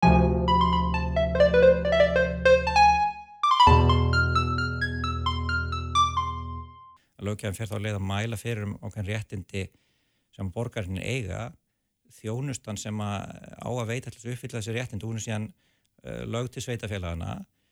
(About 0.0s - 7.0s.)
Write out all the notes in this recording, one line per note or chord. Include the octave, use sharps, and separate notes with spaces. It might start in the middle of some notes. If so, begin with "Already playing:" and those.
D2 C3 F3 G#5
B5
C6
B5
A5
E5
C5
D5
B4
C5
D5
E5
D5
C5
C5
A5
G#5
D6
C6
B5
E2 B2 A5
C6
F6
E6
F6
G#6
E6
C6
F6
E6
D6
C6